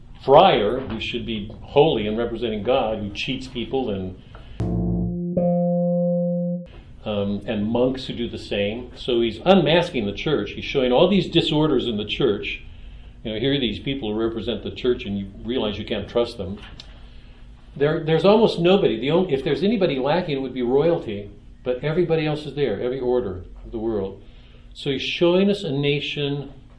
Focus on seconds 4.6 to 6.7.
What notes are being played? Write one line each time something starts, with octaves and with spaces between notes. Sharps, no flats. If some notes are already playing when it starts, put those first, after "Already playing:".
Already playing: A#1 A2 F3
F3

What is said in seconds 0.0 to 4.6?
friar who should be holy and representing God, who cheats people and